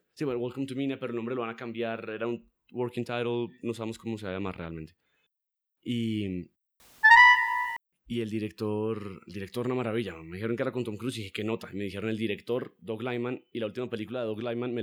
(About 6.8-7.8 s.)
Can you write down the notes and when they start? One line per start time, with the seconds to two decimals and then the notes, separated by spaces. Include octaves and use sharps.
7.04 A5
7.10 A#5
7.16 B5